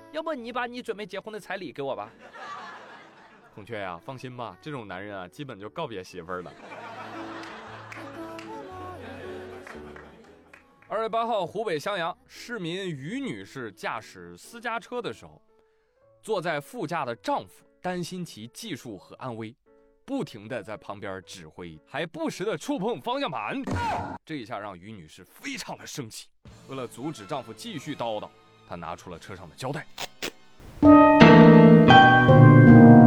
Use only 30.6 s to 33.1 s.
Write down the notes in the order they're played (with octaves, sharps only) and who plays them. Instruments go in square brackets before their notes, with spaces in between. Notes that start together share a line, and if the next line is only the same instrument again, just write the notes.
[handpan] D4 D#5
[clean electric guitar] E3 A3 A#3
B2 G5
[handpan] A#2 D3 C5
A#3 B3 D#4